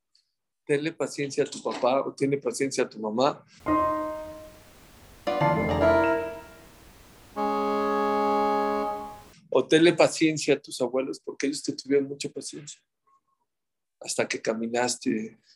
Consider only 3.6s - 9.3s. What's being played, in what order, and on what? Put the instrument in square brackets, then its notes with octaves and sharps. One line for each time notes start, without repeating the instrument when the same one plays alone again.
[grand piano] D#4 C6
[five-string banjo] B3 F4 D5
[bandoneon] F2 F3 F4 [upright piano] E3 A5 C7 [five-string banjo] D5
[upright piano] F1 [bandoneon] A4
[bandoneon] D3 [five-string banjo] G#4 D5 A#5
[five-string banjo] D4 F4 E5 [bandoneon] E4 A#4
[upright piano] E7
[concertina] G#3 C#4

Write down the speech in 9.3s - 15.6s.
o tenle paciencia a tus abuelos porque ellos te tuvieron mucha paciencia. Hasta que caminaste,